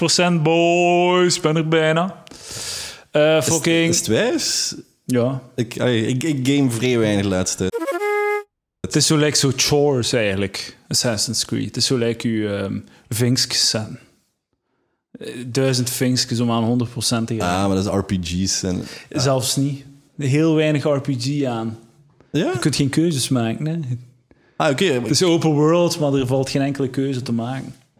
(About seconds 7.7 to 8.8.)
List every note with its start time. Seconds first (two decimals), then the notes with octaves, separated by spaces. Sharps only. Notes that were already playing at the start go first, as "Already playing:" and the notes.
7.73 A#4
7.80 E4
7.86 C#5
7.93 F4
7.99 G#4